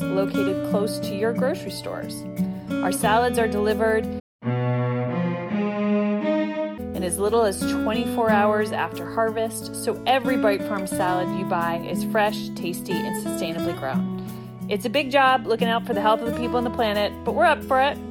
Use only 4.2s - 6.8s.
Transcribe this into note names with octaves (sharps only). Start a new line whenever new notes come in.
B2
F3
G#3
D#4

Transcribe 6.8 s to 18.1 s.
in as little as 24 hours after harvest, so every Bright Farm salad you buy is fresh, tasty, and sustainably grown. It's a big job looking out for the health of the people on the planet, but we're up for it.